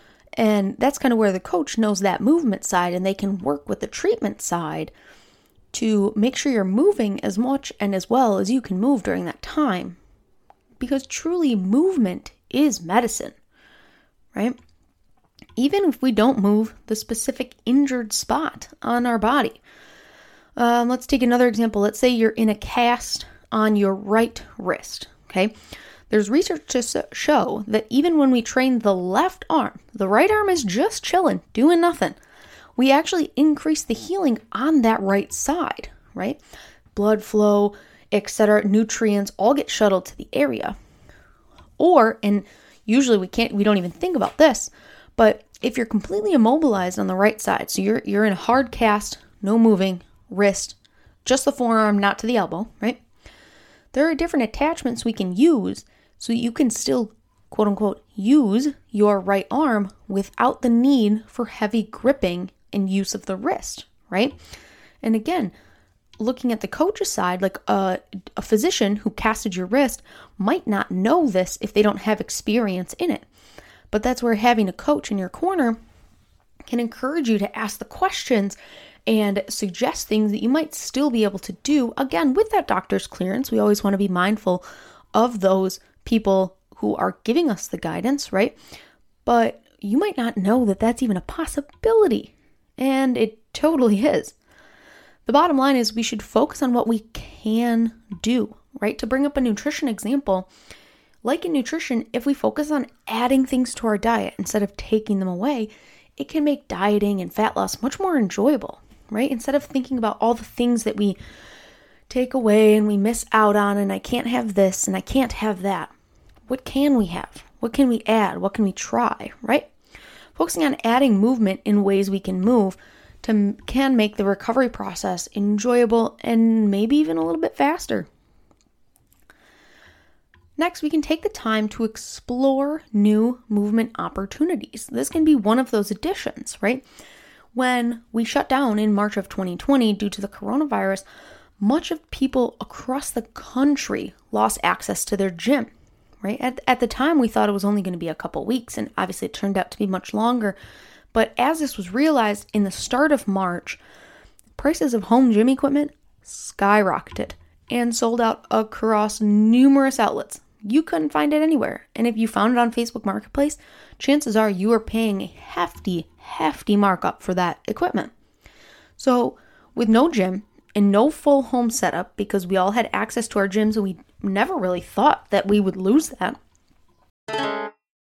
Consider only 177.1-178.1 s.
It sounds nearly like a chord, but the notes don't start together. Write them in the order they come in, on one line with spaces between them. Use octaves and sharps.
A3 A4 C#4 G#3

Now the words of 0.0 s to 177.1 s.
And that's kind of where the coach knows that movement side and they can work with the treatment side to make sure you're moving as much and as well as you can move during that time. Because truly, movement is medicine, right? Even if we don't move the specific injured spot on our body. Um, let's take another example. Let's say you're in a cast on your right wrist, okay? There's research to show that even when we train the left arm, the right arm is just chilling, doing nothing. We actually increase the healing on that right side, right? Blood flow, etc., nutrients all get shuttled to the area. Or, and usually we can't, we don't even think about this, but if you're completely immobilized on the right side, so you're you're in a hard cast, no moving, wrist, just the forearm, not to the elbow, right? There are different attachments we can use so you can still quote unquote use your right arm without the need for heavy gripping and use of the wrist, right? And again, looking at the coach's side, like a, a physician who casted your wrist might not know this if they don't have experience in it. But that's where having a coach in your corner can encourage you to ask the questions and suggest things that you might still be able to do. Again, with that doctor's clearance, we always want to be mindful of those people who are giving us the guidance, right? But you might not know that that's even a possibility. And it totally is. The bottom line is we should focus on what we can do, right? To bring up a nutrition example, like in nutrition, if we focus on adding things to our diet instead of taking them away, it can make dieting and fat loss much more enjoyable, right? Instead of thinking about all the things that we take away and we miss out on, and I can't have this and I can't have that. What can we have? What can we add? What can we try, right? Focusing on adding movement in ways we can move to, can make the recovery process enjoyable and maybe even a little bit faster. Next, we can take the time to explore new movement opportunities. This can be one of those additions, right? When we shut down in March of 2020 due to the coronavirus, much of people across the country lost access to their gym, right? At, at the time, we thought it was only going to be a couple weeks, and obviously it turned out to be much longer. But as this was realized in the start of March, prices of home gym equipment skyrocketed and sold out across numerous outlets. You couldn't find it anywhere. And if you found it on Facebook Marketplace, chances are you are paying a hefty, hefty markup for that equipment. So, with no gym and no full home setup, because we all had access to our gyms and we never really thought that we would lose that,